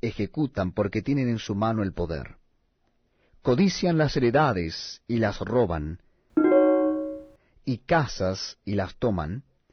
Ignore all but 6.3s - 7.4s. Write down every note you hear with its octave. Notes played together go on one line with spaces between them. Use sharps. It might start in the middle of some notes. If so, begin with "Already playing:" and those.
D#4
F#4
C#5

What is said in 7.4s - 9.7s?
y casas y las toman,